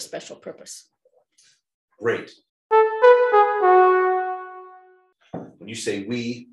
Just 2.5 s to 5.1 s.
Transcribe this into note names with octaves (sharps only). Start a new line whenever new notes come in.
A4
B4
G#4
F#4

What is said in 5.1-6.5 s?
When you say we,